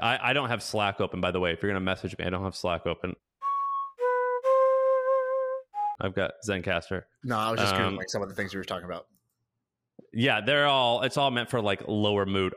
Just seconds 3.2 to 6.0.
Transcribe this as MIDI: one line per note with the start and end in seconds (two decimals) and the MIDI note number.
3.42 3.80 85
3.98 4.36 71
4.42 5.53 72
5.74 5.88 80